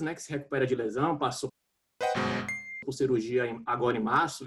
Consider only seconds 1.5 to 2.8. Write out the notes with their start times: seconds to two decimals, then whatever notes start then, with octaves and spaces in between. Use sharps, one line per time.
2.01 B4 C5 D#5 F#5 G5
2.14 G1 F#2 B2 G#3 C5
2.49 C7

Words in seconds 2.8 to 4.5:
por cirurgia agora em março,